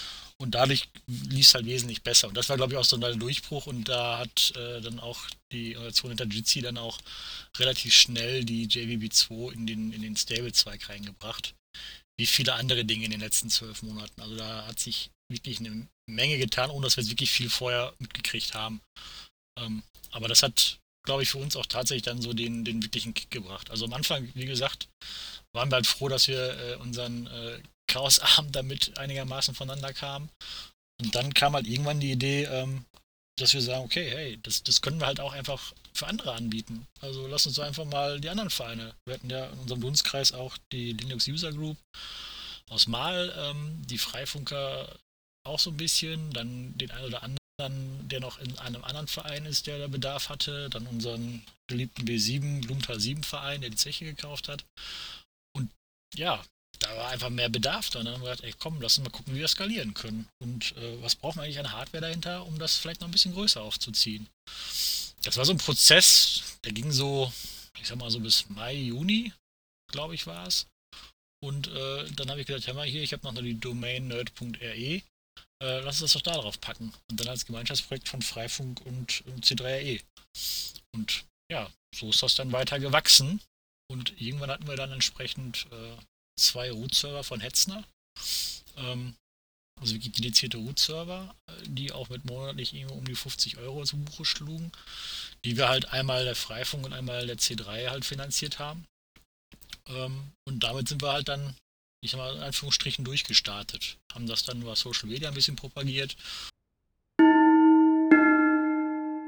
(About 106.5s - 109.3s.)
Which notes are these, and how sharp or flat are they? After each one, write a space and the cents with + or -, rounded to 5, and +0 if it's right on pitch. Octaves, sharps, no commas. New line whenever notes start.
D#4 +35
D#4 -10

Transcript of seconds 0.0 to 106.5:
Und dadurch lief es halt wesentlich besser. Und das war, glaube ich, auch so ein Durchbruch. Und da hat äh, dann auch die Organisation hinter Jitsi dann auch relativ schnell die JVB2 in den, in den Stable-Zweig reingebracht. Wie viele andere Dinge in den letzten zwölf Monaten. Also da hat sich wirklich eine Menge getan, ohne dass wir wirklich viel vorher mitgekriegt haben. Ähm, aber das hat, glaube ich, für uns auch tatsächlich dann so den, den wirklichen Kick gebracht. Also am Anfang, wie gesagt, waren wir halt froh, dass wir äh, unseren äh, Chaosabend damit einigermaßen voneinander kamen. Und dann kam halt irgendwann die Idee, ähm, dass wir sagen, okay, hey, das, das können wir halt auch einfach für andere anbieten. Also lass uns einfach mal die anderen Vereine. Wir hatten ja in unserem Dunstkreis auch die Linux User Group aus Mal, ähm, die Freifunker auch so ein bisschen, dann den einen oder anderen, der noch in einem anderen Verein ist, der da Bedarf hatte, dann unseren geliebten B7, Blumenthal 7 Verein, der die Zeche gekauft hat. Und ja, da war einfach mehr Bedarf da. Und dann haben wir gedacht, ey komm, lass uns mal gucken, wie wir skalieren können. Und äh, was brauchen wir eigentlich an Hardware dahinter, um das vielleicht noch ein bisschen größer aufzuziehen. Das war so ein Prozess, der ging so, ich sag mal so bis Mai, Juni, glaube ich, war es. Und äh, dann habe ich gedacht, hör mal hier, ich habe noch die Domain nerd.re. Äh, lass uns das doch da drauf packen. Und dann als Gemeinschaftsprojekt von Freifunk und, und C3RE. Und ja, so ist das dann weiter gewachsen. Und irgendwann hatten wir dann entsprechend äh, zwei Root-Server von Hetzner. Ähm, also wirklich dedizierte Root-Server, äh, die auch mit monatlich irgendwo um die 50 Euro zu Buche schlugen, die wir halt einmal der Freifunk und einmal der C3 halt finanziert haben. Ähm, und damit sind wir halt dann, ich sag mal, in Anführungsstrichen durchgestartet. Haben das dann über Social Media ein bisschen propagiert